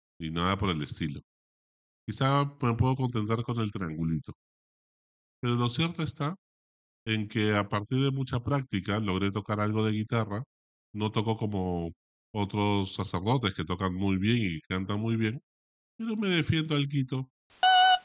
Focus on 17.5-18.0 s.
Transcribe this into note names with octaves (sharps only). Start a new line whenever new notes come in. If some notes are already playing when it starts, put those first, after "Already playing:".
F#5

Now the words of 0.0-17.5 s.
ni nada por el estilo. Quizá me puedo contentar con el triangulito. Pero lo cierto está en que a partir de mucha práctica logré tocar algo de guitarra. No toco como otros sacerdotes que tocan muy bien y cantan muy bien, pero me defiendo al quito